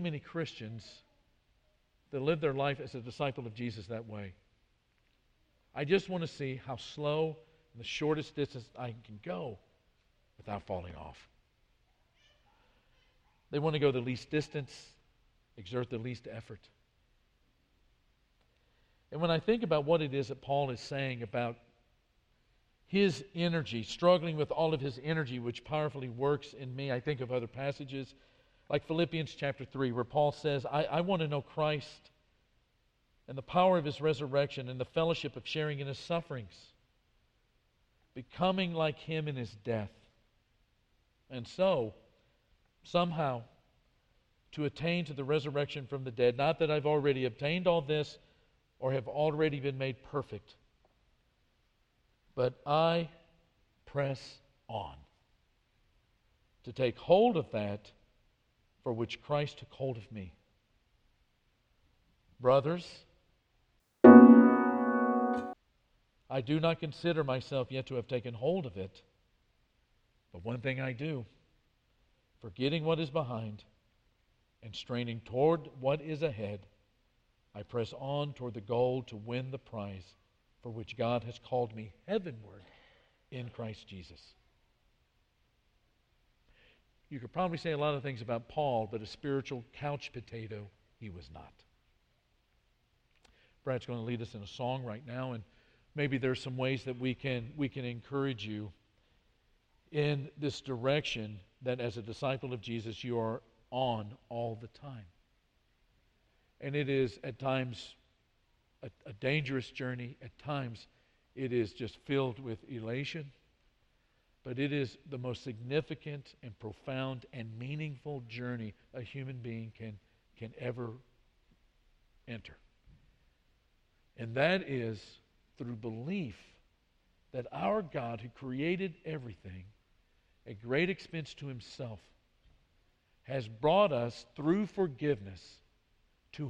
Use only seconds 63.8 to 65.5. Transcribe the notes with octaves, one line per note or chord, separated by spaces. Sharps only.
A#3 B3 C#4 F#4 D#5